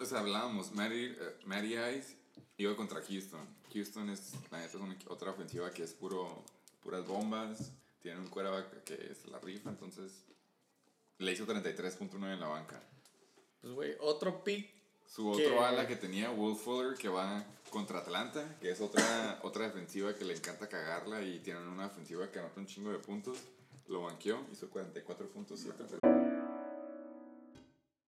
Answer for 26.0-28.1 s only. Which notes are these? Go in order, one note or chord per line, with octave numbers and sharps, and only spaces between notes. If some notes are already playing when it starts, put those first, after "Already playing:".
B3 C#4 D#4 E4 D5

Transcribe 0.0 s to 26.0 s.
o sea, hablábamos, Matty, eh, Matty Ice iba contra Houston. Houston es, la neta, es una- otra ofensiva que es puro, puras bombas, tiene un quarterback que es la rifa, entonces le hizo 33.9 en la banca. Pues, güey, otro pick. Su Que- otro ala que tenía, Will Fuller, que va contra Atlanta, que es otra, otra defensiva que le encanta cagarla y tienen una ofensiva que anota un chingo de puntos. Lo banqueó, hizo 44.7, por